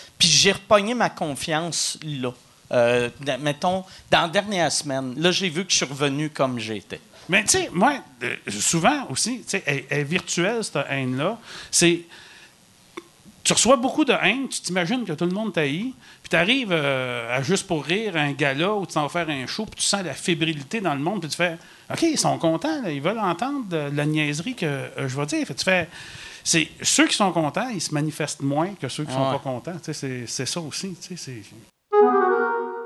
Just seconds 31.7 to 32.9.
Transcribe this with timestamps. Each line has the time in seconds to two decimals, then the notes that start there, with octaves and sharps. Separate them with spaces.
31.93 G#4
32.02 B3
32.11 G4
32.20 F#4
32.29 A#4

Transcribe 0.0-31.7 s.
Puis j'ai repogné ma confiance là. Euh, mettons, dans la dernière semaine. Là, j'ai vu que je suis revenu comme j'étais. Mais tu sais, moi, euh, souvent aussi, tu sais, elle, elle est virtuelle, cette haine-là. C'est. Tu reçois beaucoup de haine, tu t'imagines que tout le monde t'haït, puis tu arrives à juste pour rire à un gala où tu t'en vas faire un show, puis tu sens la fébrilité dans le monde, puis tu fais OK, ils sont contents, là, ils veulent entendre de la niaiserie que euh, je vais dire. Fait tu fais. C'est, ceux qui sont contents, ils se manifestent moins que ceux qui sont Ouais. pas contents. C'est, ça aussi.